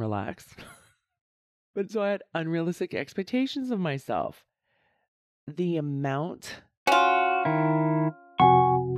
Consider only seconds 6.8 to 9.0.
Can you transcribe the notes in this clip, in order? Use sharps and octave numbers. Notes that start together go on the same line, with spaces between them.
C#4 F4 F#4
D#3 E4
F2 C3 F#4 F#5 G#5 C#6